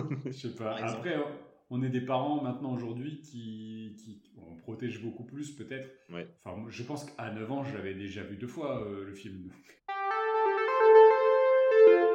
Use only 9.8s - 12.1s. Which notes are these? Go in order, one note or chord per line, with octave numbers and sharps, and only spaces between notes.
G4
A4
A4
G4
A4
C5
A4
A4
C5
A4
F4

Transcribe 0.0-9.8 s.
je sais pas. Après, on est des parents maintenant aujourd'hui qui, qui on protège beaucoup plus peut-être. Ouais. Enfin, je pense qu'à 9 ans, je l'avais déjà vu deux fois euh, le film.